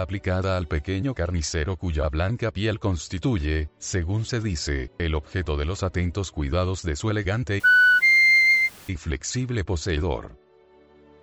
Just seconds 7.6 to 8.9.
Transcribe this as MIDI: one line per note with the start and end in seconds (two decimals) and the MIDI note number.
7.64 8.00 90
8.02 8.66 96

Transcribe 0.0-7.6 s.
aplicada al pequeño carnicero cuya blanca piel constituye, según se dice, el objeto de los atentos cuidados de su elegante